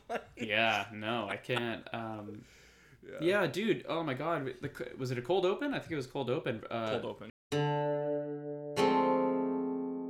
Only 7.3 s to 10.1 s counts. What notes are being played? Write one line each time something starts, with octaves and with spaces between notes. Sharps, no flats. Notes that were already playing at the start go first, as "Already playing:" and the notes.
D3
F3 G#3 A3 C4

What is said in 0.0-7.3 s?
Yeah, no, I can't. Um, yeah. dude. Oh my god, the, was it a cold open? I think it was cold open. Uh, Cold open.